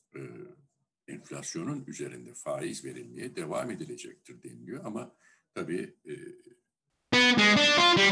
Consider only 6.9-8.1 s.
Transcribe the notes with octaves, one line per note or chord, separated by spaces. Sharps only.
B3
G#3
D4
F4
G3